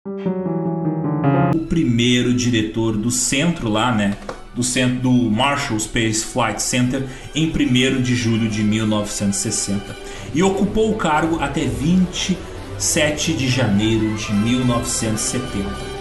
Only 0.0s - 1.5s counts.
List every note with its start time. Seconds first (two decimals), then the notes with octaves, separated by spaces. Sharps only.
0.05 G3
0.26 F#3
0.46 E3
0.65 E3
0.85 D#3
1.04 D3
1.24 C#3
1.34 F3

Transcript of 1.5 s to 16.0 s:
o primeiro diretor do centro lá, né? Do centro do Marshall Space Flight Center em 1 de julho de 1960 e ocupou o cargo até 27 de janeiro de 1970.